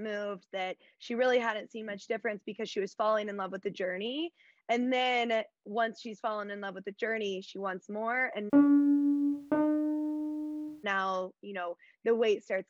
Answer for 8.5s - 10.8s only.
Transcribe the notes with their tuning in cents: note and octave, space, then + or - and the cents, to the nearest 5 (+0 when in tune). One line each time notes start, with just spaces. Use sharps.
D4 -45
D#4 -45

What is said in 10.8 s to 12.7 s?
now you know the weight starts